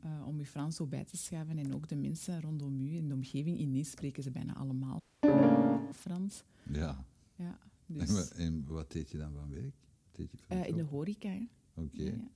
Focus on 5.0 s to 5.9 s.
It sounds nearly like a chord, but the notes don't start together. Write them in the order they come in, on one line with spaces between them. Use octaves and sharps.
D4 C#3 A2 C#4 A#3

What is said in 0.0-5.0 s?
eh, om je Frans zo bij te schaven. En ook de mensen rondom u in de omgeving in Nice spreken ze bijna allemaal